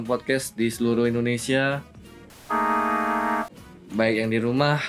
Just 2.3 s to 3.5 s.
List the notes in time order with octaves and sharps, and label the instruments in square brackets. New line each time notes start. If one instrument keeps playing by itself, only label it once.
[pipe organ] A3 A#3 D#4 G#4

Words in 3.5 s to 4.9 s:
baik yang di rumah,